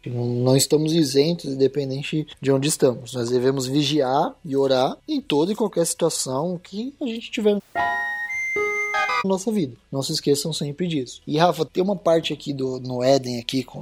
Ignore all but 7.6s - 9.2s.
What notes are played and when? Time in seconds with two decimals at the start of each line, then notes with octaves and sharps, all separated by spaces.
7.76 F5 G#5 B5 A#6
8.28 C7
8.56 G#4
8.94 D#5 G5 G#5
9.09 B4 D6 D#6